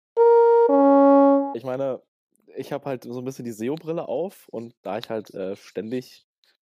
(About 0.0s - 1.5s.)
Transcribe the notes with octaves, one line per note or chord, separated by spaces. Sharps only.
A#4
C#4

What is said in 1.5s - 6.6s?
Ich meine, ich habe halt so ein bisschen die SEO-Brille auf und da ich halt äh, ständig